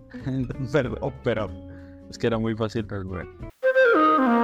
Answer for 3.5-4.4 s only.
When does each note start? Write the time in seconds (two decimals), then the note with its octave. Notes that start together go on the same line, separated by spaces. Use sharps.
3.63 C5
3.74 C5
3.85 A#4
3.95 D#4
4.18 C4
4.27 A#3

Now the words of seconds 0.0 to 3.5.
Perdón, pero es que era muy fácil resolver.